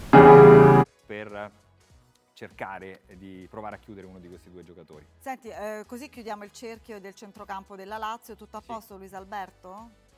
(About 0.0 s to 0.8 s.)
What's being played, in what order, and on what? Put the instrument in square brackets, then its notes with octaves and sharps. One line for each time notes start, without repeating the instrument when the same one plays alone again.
[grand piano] E2 C#3 E3 G3 G#4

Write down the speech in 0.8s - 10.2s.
per cercare di provare a chiudere uno di questi due giocatori. Senti, eh, così chiudiamo il cerchio del centrocampo della Lazio, tutto a posto sì. Luis Alberto?